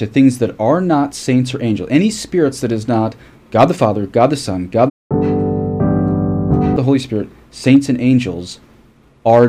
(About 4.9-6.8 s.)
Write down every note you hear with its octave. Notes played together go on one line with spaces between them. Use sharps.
A1 G2 D3 G3 B3 A4
A1 G2 D3 G3 B3 G4
E1 D2 D3 G3 B3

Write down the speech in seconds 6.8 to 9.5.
the Holy Spirit, saints and angels are